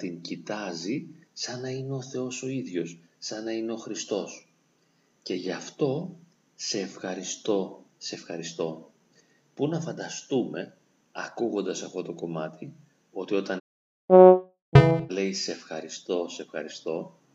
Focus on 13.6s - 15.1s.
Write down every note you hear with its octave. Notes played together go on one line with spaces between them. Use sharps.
F#3
C#3 E3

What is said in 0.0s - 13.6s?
την κοιτάζει σαν να είναι ο Θεός ο ίδιος, σαν να είναι ο Χριστός. Και γι' αυτό σε ευχαριστώ, σε ευχαριστώ. Πού να φανταστούμε, ακούγοντας αυτό το κομμάτι, ότι όταν